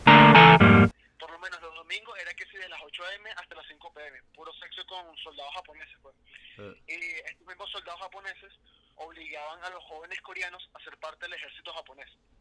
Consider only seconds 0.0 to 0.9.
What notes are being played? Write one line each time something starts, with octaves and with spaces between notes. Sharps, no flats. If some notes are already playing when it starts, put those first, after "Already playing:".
D3 A3 A#3 D4 A#5
C#2 E3 A4 G#5 A#5
F2 G#2 G3 A#3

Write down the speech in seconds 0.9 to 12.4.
por lo menos los domingos era que sí de las 8 am hasta las 5 pm, puro sexo con soldados japoneses, pues. Eh, Y estos mismos soldados japoneses obligaban a los jóvenes coreanos a ser parte del ejército japonés.